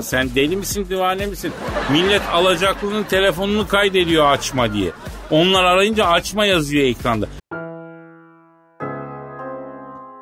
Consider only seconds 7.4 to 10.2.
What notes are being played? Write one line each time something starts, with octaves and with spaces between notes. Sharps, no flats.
E3 F6
C#2 B3 G#4 C5 E5
C4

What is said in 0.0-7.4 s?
Sen deli misin divane misin? Millet alacaklının telefonunu kaydediyor açma diye. Onlar arayınca açma yazıyor ekranda.